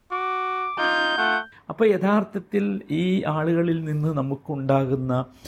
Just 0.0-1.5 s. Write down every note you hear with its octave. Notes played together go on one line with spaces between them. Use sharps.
F#4 D6
D#4 F4 G6
A3 F4 F#5